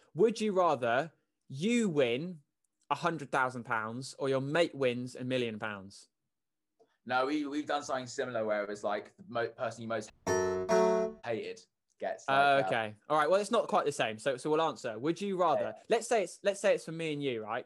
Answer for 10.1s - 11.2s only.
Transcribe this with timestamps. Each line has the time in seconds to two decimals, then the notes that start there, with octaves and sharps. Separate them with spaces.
10.27 F#2 A4
10.69 F#3 A3